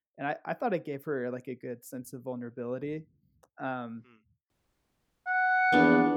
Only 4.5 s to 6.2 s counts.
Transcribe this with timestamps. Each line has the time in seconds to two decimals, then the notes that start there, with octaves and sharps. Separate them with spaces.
5.27 F#5
5.72 A#1 E2 B3 D4